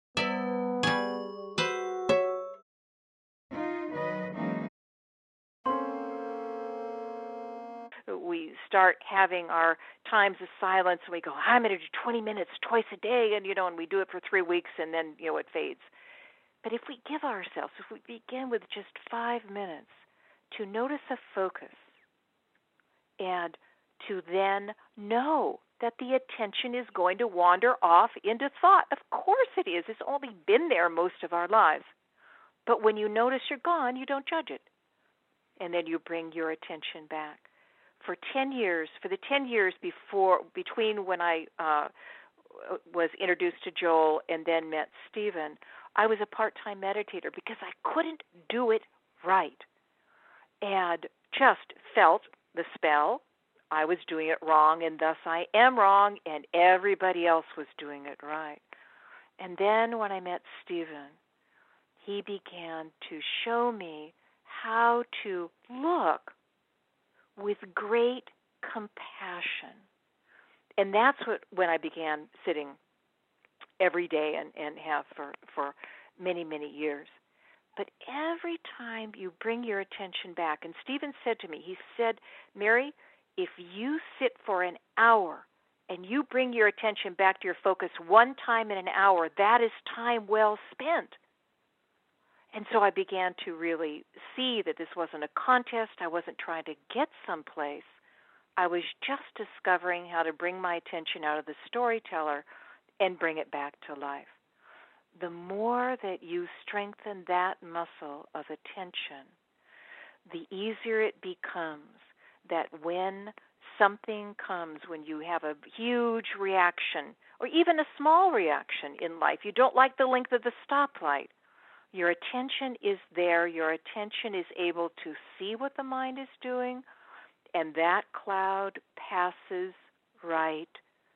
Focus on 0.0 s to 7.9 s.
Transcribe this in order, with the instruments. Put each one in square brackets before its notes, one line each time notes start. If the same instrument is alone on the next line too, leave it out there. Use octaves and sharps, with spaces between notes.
[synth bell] G3 B4 [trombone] B3 [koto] D5 E5
[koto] G3 G#4 [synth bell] C#6
[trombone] F#4 [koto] B4 C5 [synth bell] E6
[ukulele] C#5 [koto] E5
[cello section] D#4 F4
D#3 F#3 B4 D#5
E3 F#3 G#3 A#3 C#4 D#4
[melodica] A#3 [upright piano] C4 C#4 [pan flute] A4 [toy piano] C6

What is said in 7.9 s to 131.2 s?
we start having our times of silence and we go, I'm going to do 20 minutes twice a day, and, you know, and we do it for three weeks and then, you know, it fades. But if we give ourselves, if we begin with just five minutes to notice a focus and to then know that the attention is going to wander off into thought. Of course it is. It's only been there most of our lives. But when you notice you're gone, you don't judge it. And then you bring your attention back. For 10 years, for the 10 years before between when I uh was introduced to Joel and then met Stephen, I was a part-time meditator because I couldn't do it right. And just felt the spell I was doing it wrong and thus I am wrong and everybody else was doing it right. And then when I met Stephen, he began to show me how to look with great compassion. And that's what when I began sitting every day and, and have for, for many, many years. But every time you bring your attention back, and Stephen said to me, he said, Mary, if you sit for an hour and you bring your attention back to your focus one time in an hour, that is time well spent. And so I began to really see that this wasn't a contest. I wasn't trying to get someplace. I was just discovering how to bring my attention out of the storyteller and bring it back to life. The more that you strengthen that muscle of attention, the easier it becomes that when something comes, when you have a huge reaction, or even a small reaction in life, you don't like the length of the stoplight, your attention is there, your attention is able to see what the mind is doing, and that cloud passes right